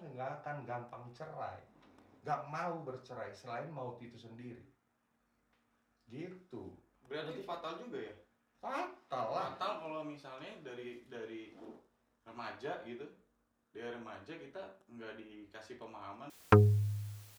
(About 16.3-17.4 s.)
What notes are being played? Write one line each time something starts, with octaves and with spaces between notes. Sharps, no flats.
G#2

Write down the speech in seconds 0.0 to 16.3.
nggak akan gampang cerai, nggak mau bercerai selain maut itu sendiri. Gitu, Berarti fatal juga ya? Fatal lah. Fatal kalau misalnya dari dari remaja gitu, dari remaja kita nggak dikasih pemahaman